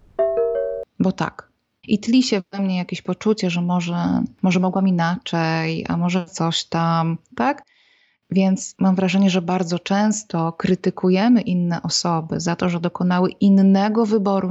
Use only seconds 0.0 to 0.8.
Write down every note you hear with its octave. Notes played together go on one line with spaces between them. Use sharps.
G4 E5
A#4
C#5